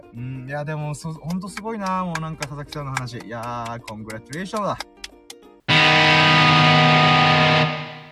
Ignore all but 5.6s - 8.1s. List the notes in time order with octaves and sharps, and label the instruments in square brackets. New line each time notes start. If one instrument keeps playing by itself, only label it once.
[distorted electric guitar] D#3 B3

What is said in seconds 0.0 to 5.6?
うん、いや、でも、そ、ほんとすごいなもうなんか佐々木さんの話。いやー、コングラチュレーションだ。